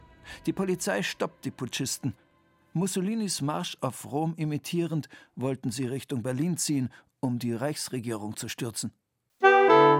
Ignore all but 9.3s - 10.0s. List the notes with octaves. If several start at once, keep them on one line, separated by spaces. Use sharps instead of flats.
B3 G4
D3 E4 A4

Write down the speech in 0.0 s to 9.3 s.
die Polizei stoppt die Putschisten. Mussolinis Marsch auf Rom imitierend wollten sie Richtung Berlin ziehen, um die Reichsregierung zu stürzen.